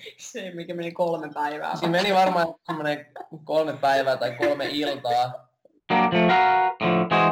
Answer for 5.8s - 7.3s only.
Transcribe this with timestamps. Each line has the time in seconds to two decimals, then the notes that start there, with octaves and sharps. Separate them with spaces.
5.90 F#3 G3 A#3 D4
6.12 F3 A3
6.29 F#4 A#4 B4 F5
6.81 A2 D3 F3
7.11 E3 G#3 F#4 G#4 C5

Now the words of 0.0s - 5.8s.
Se, mikä meni kolme päivää. Siinä meni varmaan semmoinen kolme päivää tai kolme iltaa.